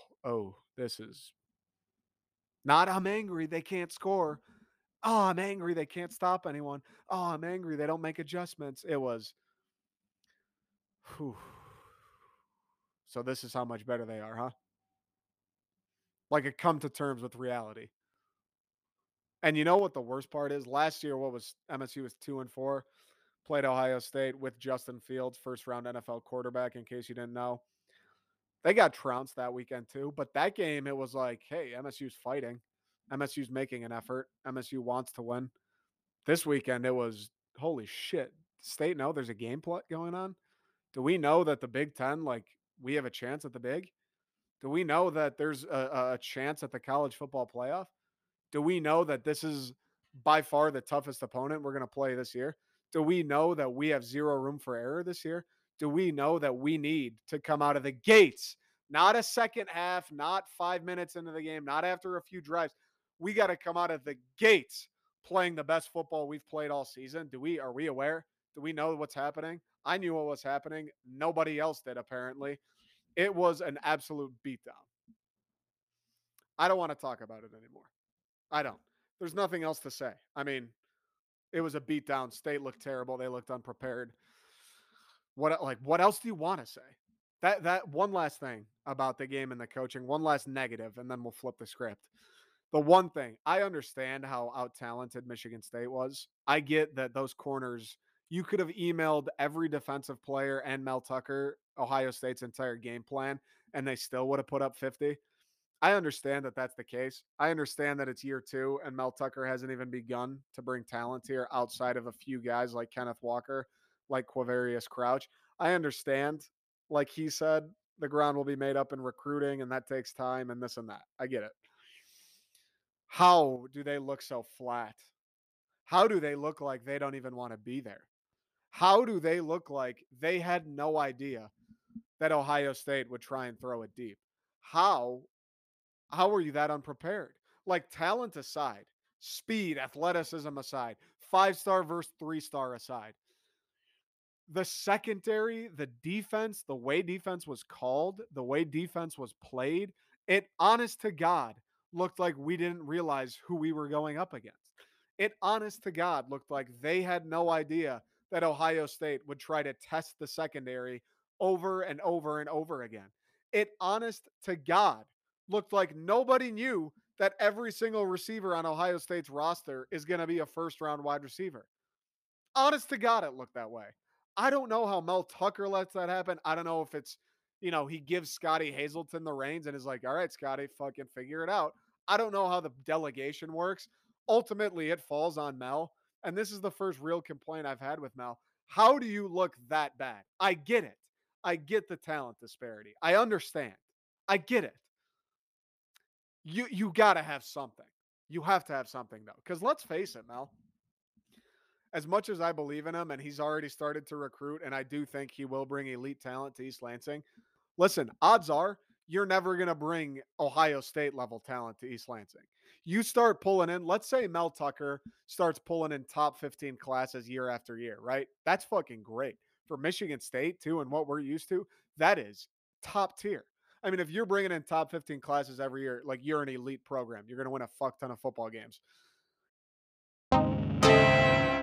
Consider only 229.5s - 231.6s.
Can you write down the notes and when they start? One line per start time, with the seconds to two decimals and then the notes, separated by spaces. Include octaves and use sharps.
230.32 D#2 G#2 C#3 C4 D#4
230.83 C#2 C4 A4 D#5 E5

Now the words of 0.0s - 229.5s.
oh this is not I'm angry they can't score. Oh, I'm angry they can't stop anyone. Oh, I'm angry they don't make adjustments. It was whew. So this is how much better they are, huh? like a come to terms with reality. And you know what the worst part is? Last year, what was MSU was two and four, played Ohio State with Justin Fields, first round NFL quarterback, in case you didn't know. They got trounced that weekend too. But that game, it was like, hey, MSU's fighting. MSU's making an effort. MSU wants to win. This weekend, it was holy shit. State know there's a game plot going on. Do we know that the Big Ten, like, we have a chance at the big? Do we know that there's a, a chance at the college football playoff? Do we know that this is by far the toughest opponent we're going to play this year? Do we know that we have zero room for error this year? Do we know that we need to come out of the gates, not a second half, not five minutes into the game, not after a few drives? We got to come out of the gates playing the best football we've played all season. Do we are we aware? Do we know what's happening? I knew what was happening. Nobody else did apparently. It was an absolute beatdown. I don't want to talk about it anymore. I don't. There's nothing else to say. I mean, it was a beatdown. State looked terrible. They looked unprepared. What like what else do you want to say? That that one last thing about the game and the coaching, one last negative, and then we'll flip the script. The one thing I understand how out talented Michigan State was. I get that those corners you could have emailed every defensive player and Mel Tucker Ohio State's entire game plan and they still would have put up 50. I understand that that's the case. I understand that it's year two and Mel Tucker hasn't even begun to bring talent here outside of a few guys like Kenneth Walker, like Quavaris Crouch. I understand, like he said, the ground will be made up in recruiting and that takes time and this and that. I get it. How do they look so flat? How do they look like they don't even want to be there? How do they look like they had no idea that Ohio State would try and throw it deep? How how are you that unprepared? Like talent aside, speed, athleticism aside, five star versus three star aside. The secondary, the defense, the way defense was called, the way defense was played, it honest to God looked like we didn't realize who we were going up against. It honest to God looked like they had no idea that Ohio State would try to test the secondary over and over and over again. It, honest to God, looked like nobody knew that every single receiver on Ohio State's roster is going to be a first round wide receiver. Honest to God, it looked that way. I don't know how Mel Tucker lets that happen. I don't know if it's you know, he gives Scottie Hazelton the reins and is like, all right, Scottie, fucking figure it out. I don't know how the delegation works. Ultimately, it falls on Mel. And this is the first real complaint I've had with Mel. How do you look that bad? I get it. I get the talent disparity. I understand. I get it. You you got to have something. You have to have something though. Cuz let's face it, Mel. As much as I believe in him and he's already started to recruit and I do think he will bring elite talent to East Lansing. Listen, odds are you're never going to bring Ohio State level talent to East Lansing. You start pulling in, let's say Mel Tucker starts pulling in top 15 classes year after year, right? That's fucking great. For Michigan State, too, and what we're used to, that is top tier. I mean, if you're bringing in top 15 classes every year, like you're an elite program, you're going to win a fuck ton of football games.